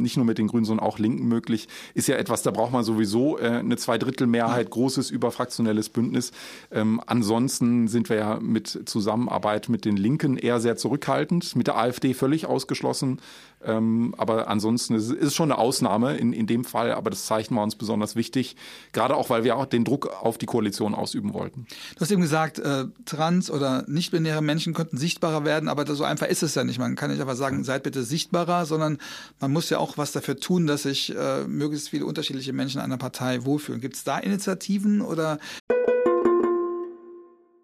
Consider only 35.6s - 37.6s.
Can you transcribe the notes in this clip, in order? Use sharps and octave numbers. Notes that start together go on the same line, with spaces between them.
B4
B4
F4
F4
F4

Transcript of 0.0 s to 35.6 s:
nicht nur mit den Grünen, sondern auch Linken möglich, ist ja etwas, da braucht man sowieso äh, eine Zweidrittelmehrheit, mhm. großes überfraktionelles Bündnis. Ähm, ansonsten sind wir ja mit Zusammenarbeit mit den Linken eher sehr zurückhaltend, mit der AfD völlig ausgeschlossen. Ähm, aber ansonsten ist es schon eine Ausnahme in, in dem Fall, aber das Zeichen war uns besonders wichtig, gerade auch, weil wir auch den Druck auf die Koalition ausüben wollten. Du hast eben gesagt, äh, trans- oder nicht-binäre Menschen könnten sichtbarer werden, aber so einfach ist es ja nicht. Man kann nicht einfach sagen, seid bitte sichtbarer, sondern man muss ja auch was dafür tun, dass sich äh, möglichst viele unterschiedliche Menschen in einer Partei wohlfühlen. Gibt es da Initiativen oder